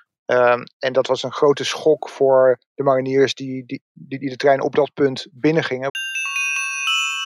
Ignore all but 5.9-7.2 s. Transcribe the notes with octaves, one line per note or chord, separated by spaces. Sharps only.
G6 F7
E7
C#6
D#7
C#6 E7
E6 F#7